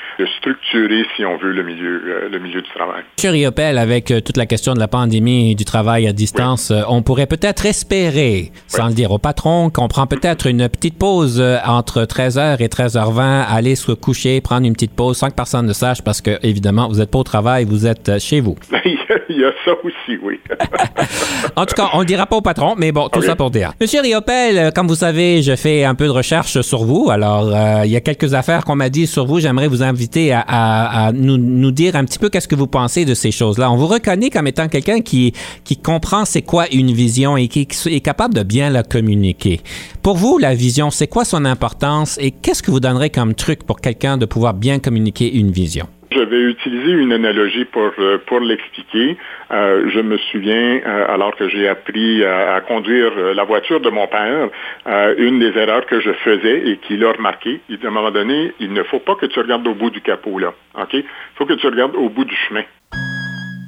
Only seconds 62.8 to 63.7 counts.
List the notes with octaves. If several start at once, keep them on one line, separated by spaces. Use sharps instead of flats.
C3 F#3 G#6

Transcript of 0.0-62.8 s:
de structurer, si on veut, le milieu, le milieu du travail. M. Riopel, avec toute la question de la pandémie et du travail à distance, on pourrait peut-être espérer, sans le dire au patron, qu'on prend peut-être une petite pause entre 13h et 13h20, aller se coucher, prendre une petite pause sans que personne ne sache parce que, évidemment, vous n'êtes pas au travail, vous êtes euh, chez vous. Il y a ça aussi, oui. en tout cas, on ne le dira pas au patron, mais bon, tout ça pour dire. Monsieur Riopel, euh, comme vous savez, je fais un peu de recherche sur vous. Alors, euh, il y a quelques affaires qu'on m'a dit sur vous. J'aimerais vous inviter à, nous, nous, dire un petit peu qu'est-ce que vous pensez de ces choses-là. On vous reconnaît comme étant quelqu'un qui, qui comprend c'est quoi une vision et qui est capable de bien la communiquer. Pour vous, la vision, c'est quoi son importance et qu'est-ce que vous donnerez comme truc pour quelqu'un de pouvoir bien communiquer une vision? Je vais utiliser une analogie pour, euh, pour l'expliquer. Euh, je me souviens, euh, alors que j'ai appris à, conduire la voiture de mon père, une des erreurs que je faisais et qu'il a remarqué, il, à un moment donné, il ne faut pas que tu regardes au bout du capot, là. OK? Il faut que tu regardes au bout du chemin.